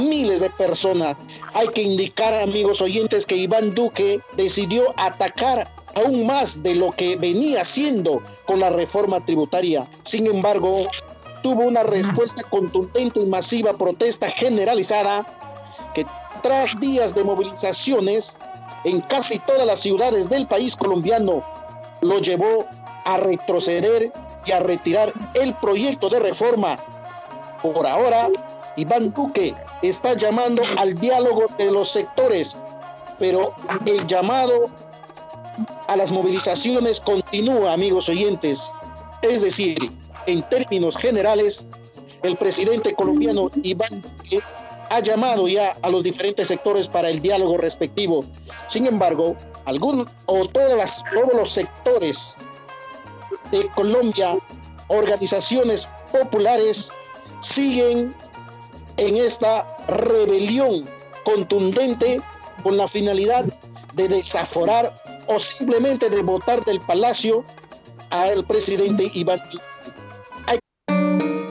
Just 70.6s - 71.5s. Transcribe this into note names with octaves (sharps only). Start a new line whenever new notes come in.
F#3 D4
D#4 A#4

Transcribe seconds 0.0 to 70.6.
miles de personas. Hay que indicar, amigos oyentes, que Iván Duque decidió atacar aún más de lo que venía haciendo con la reforma tributaria. Sin embargo, tuvo una respuesta contundente y masiva protesta generalizada que tras días de movilizaciones en casi todas las ciudades del país colombiano lo llevó a retroceder y a retirar el proyecto de reforma. Por ahora, Iván Duque está llamando al diálogo de los sectores, pero el llamado a las movilizaciones continúa, amigos oyentes. Es decir, en términos generales, el presidente colombiano Iván ha llamado ya a los diferentes sectores para el diálogo respectivo. Sin embargo, algún o todas todos los sectores de Colombia, organizaciones populares, siguen en esta rebelión contundente con la finalidad de desaforar o simplemente de votar del palacio al presidente Iván. Hay